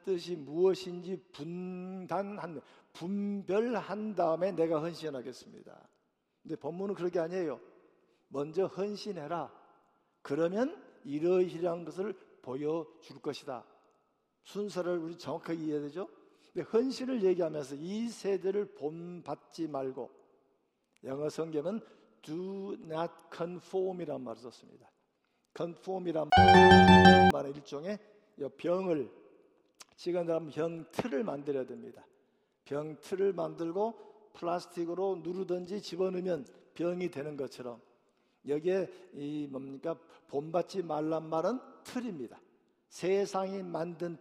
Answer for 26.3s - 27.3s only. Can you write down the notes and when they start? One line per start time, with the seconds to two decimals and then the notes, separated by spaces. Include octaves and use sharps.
26.32 F#5
26.37 F#2 G5
26.48 G5
26.54 F#3 A5
26.71 F#2 G5
26.88 F#2 A5
27.05 F#3 G5